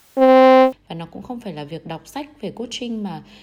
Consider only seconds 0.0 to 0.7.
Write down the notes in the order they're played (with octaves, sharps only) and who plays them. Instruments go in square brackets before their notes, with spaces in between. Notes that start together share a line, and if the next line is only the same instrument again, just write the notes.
[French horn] C4